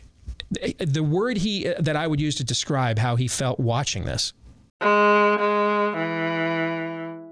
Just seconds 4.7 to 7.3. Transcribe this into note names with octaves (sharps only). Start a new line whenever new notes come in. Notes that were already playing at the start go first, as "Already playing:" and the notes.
G#3
G#3
E3